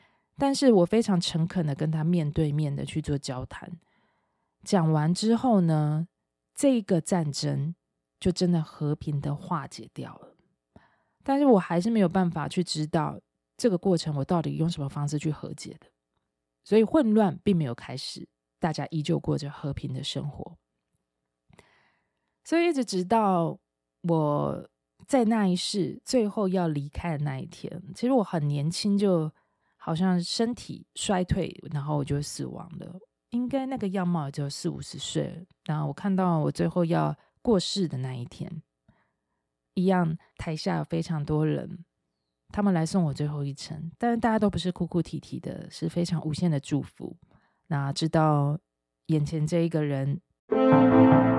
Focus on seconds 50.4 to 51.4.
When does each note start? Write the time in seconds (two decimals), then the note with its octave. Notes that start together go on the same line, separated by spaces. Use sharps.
50.52 A3 C4
50.72 A#1
50.91 A2 C4
51.11 A#1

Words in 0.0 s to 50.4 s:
但是我非常诚恳的跟他面对面的去做交谈。讲完之后呢，这个战争就真的和平的化解掉了。但是我还是没有办法去知道这个过程，我到底用什么方式去和解的。所以混乱并没有开始。大家依旧过着和平的生活，所以一直直到我在那一世最后要离开的那一天，其实我很年轻，就好像身体衰退，然后我就死亡了。应该那个样貌就四五十岁。然后我看到我最后要过世的那一天，一样台下有非常多人，他们来送我最后一程，但是大家都不是哭哭啼啼的，是非常无限的祝福。那知道眼前这一个人，